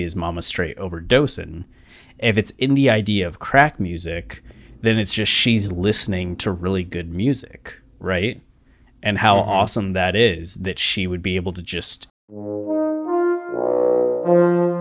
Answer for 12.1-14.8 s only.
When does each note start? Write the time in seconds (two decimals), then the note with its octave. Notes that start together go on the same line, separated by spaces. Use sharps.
12.31 G#2
12.66 D#4
13.06 F4
13.51 B1
14.25 F3